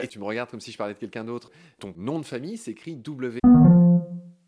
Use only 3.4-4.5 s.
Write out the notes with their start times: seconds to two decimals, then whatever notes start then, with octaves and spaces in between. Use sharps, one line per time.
3.44 B3
3.54 D#3
3.64 F3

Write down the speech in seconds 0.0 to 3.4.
et tu me regardes comme si je parlais de quelqu'un d'autre. Ton nom de famille s'écrit